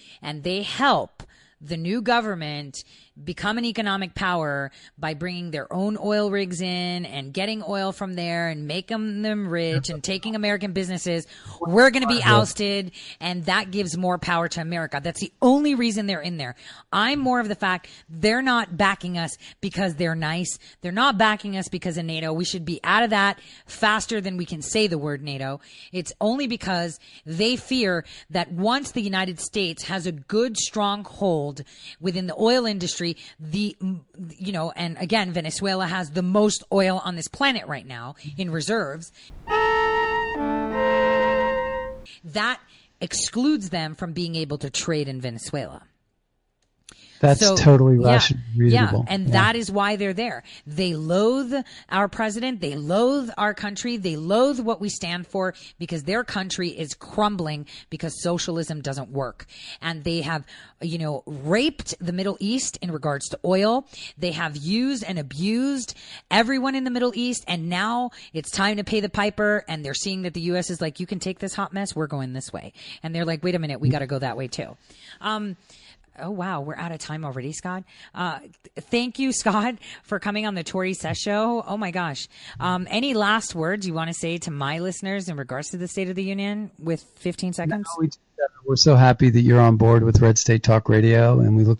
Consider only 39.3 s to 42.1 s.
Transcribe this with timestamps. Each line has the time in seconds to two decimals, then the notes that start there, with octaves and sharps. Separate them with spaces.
39.50 A4 A#5
40.38 A3 D4
40.74 C5 A#5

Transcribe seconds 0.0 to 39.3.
and they help the new government become an economic power by bringing their own oil rigs in and getting oil from there and making them rich and taking American businesses, we're going to be ousted and that gives more power to America. That's the only reason they're in there. I'm more of the fact they're not backing us because they're nice. They're not backing us because of NATO. We should be out of that faster than we can say the word NATO. It's only because they fear that once the United States has a good strong hold within the oil industry, the, you know, and again, Venezuela has the most oil on this planet right now in reserves.